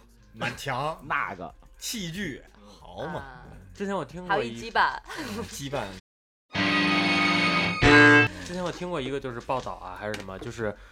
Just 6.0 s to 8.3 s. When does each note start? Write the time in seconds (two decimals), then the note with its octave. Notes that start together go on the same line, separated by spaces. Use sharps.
6.55 G2 F3 D#6 C#7
7.83 A#2 D3 A4